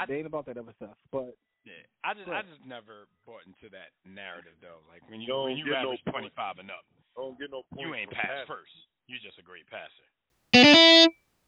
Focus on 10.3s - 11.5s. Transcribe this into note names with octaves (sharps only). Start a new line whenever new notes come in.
B3
D4
E4